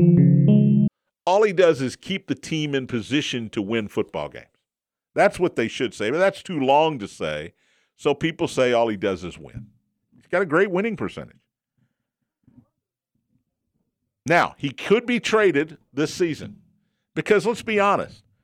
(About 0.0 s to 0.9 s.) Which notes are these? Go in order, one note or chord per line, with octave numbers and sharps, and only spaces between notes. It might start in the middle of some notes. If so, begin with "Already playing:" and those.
Already playing: D#3 F3
C#3
G#3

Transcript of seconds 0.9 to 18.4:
All he does is keep the team in position to win football games. That's what they should say, but that's too long to say. So people say all he does is win. He's got a great winning percentage. Now, he could be traded this season because let's be honest,